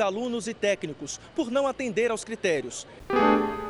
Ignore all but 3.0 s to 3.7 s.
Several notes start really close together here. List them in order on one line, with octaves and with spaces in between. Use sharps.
G4 B3 G#4 A3 D4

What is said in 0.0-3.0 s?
alunos e técnicos por não atender aos critérios.